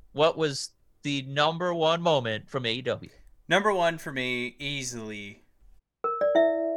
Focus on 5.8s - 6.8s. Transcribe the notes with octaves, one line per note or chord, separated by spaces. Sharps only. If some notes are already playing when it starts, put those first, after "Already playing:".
A#4
D5
E4 E5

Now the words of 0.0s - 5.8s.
what was the number one moment from AEW? Number one for me, easily,